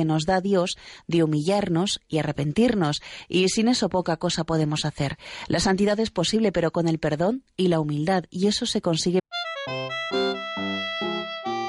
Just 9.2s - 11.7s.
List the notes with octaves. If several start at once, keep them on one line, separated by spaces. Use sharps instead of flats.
F5
E5
C#5
C3 C5
E5
G3 C4 G4 F5
E5
G2
F3 G#3
A#2 G4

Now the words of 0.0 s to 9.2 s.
nos da Dios de humillarnos y arrepentirnos, y sin eso poca cosa podemos hacer. La santidad es posible, pero con el perdón y la humildad, y eso se consigue